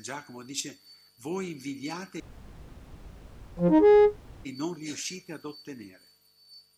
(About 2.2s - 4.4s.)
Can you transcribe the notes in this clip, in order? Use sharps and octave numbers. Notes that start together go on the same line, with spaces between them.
F3
D#4
G#4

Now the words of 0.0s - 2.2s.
Giacomo dice, voi invidiate